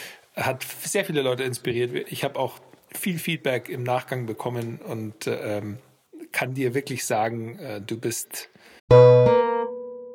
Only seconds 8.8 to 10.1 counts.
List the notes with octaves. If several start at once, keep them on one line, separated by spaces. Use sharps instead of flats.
B2 B4
A#3